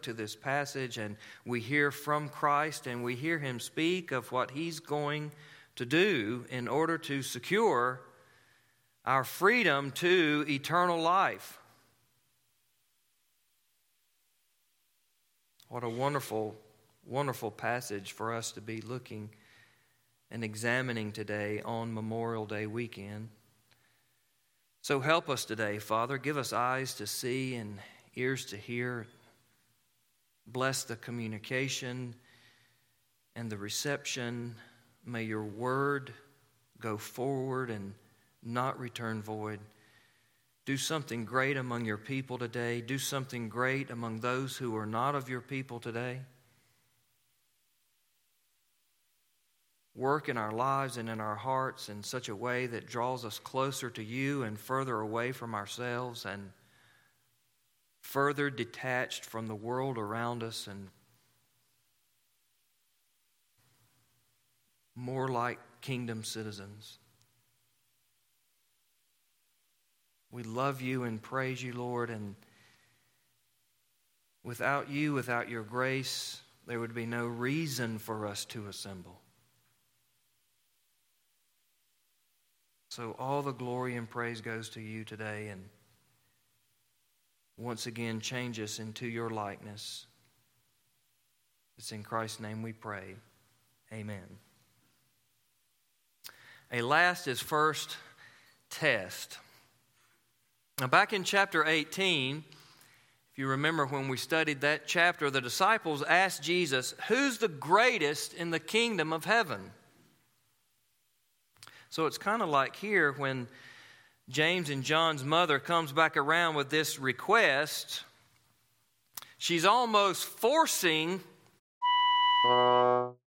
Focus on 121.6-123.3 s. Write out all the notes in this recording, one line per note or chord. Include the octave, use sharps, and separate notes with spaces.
B5
B2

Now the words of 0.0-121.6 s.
to this passage and we hear from Christ and we hear him speak of what he's going to do in order to secure our freedom to eternal life. What a wonderful, wonderful passage for us to be looking and examining today on Memorial Day weekend. So help us today, Father. Give us eyes to see and ears to hear. Bless the communication and the reception. May your word go forward and not return void. Do something great among your people today. Do something great among those who are not of your people today. Work in our lives and in our hearts in such a way that draws us closer to you and further away from ourselves and further detached from the world around us and more like kingdom citizens. We love you and praise you, Lord, and without you, without your grace, there would be no reason for us to assemble. So all the glory and praise goes to you today, and once again, change us into your likeness. It's in Christ's name we pray. Amen. A last is first test. Now, back in chapter 18, if you remember when we studied that chapter, the disciples asked Jesus, Who's the greatest in the kingdom of heaven? So it's kind of like here when James and John's mother comes back around with this request, she's almost forcing